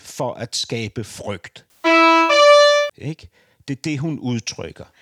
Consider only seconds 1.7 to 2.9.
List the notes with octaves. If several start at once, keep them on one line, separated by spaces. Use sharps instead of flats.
E4
D5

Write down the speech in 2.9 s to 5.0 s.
Ikke? Det er det hon uttrycker.